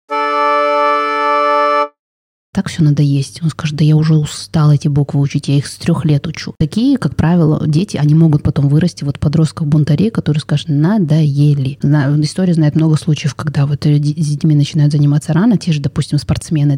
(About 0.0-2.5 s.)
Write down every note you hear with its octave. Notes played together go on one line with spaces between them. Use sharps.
D4 A4 D5